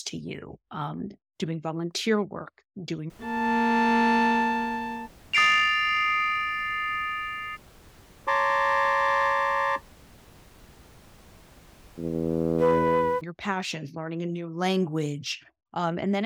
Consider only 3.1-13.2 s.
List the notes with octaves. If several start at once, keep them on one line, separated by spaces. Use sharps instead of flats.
A#3 A5
D#6 A6 C7 D7 F7
C#5 A5 A#5 C6 D6
E2
B4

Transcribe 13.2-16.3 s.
your passions, learning a new language. Um, and then